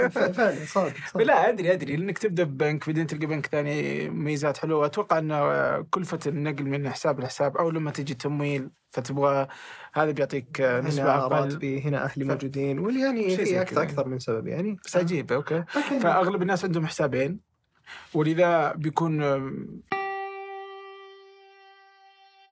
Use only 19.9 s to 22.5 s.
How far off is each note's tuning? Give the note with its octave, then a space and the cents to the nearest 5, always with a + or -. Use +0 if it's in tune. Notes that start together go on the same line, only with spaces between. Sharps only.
G4 -5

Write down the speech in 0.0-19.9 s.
فعلا صادق لا أدري أدري. لانك تبدأ ببنك بعدين تلقى بنك ثاني ميزات حلوة. أتوقع إنه كلفه النقل من حساب لحساب أو لما تجي تمويل فتبغى هذا بيعطيك نسبة هنا راتبي هنا أهلي ف- موجودين. واللي يعني في أكثر كذا. أكثر من سبب يعني. بس عجيب أوكي. لكن فأغلب الناس عندهم حسابين. ولذا بيكون آم،